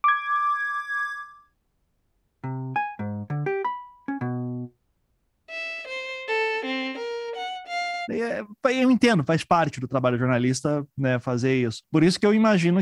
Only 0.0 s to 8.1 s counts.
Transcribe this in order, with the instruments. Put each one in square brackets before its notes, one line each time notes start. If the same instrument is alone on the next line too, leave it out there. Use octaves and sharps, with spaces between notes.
[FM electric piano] D6 G#6
[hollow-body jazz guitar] C3
G#5
G#2
D3
G4
B5
C#4
B2
[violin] E5
C5
A4
C4
A#4
F#5
F5